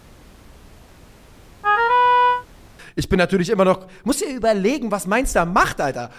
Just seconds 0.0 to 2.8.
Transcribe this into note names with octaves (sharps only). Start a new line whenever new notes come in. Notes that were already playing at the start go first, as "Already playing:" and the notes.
G#4
A#4
B4